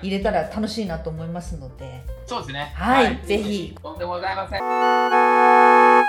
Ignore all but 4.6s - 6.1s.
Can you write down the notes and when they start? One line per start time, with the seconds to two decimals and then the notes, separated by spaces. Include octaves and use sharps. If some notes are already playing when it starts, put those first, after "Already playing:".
Already playing: B3 F#4 A4
4.70 E6
4.81 F#6
5.10 B3 F#4 A4 G#5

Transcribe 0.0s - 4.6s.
入れたら楽しいなと思いますので、そうですね。はいぜひとんでもございません。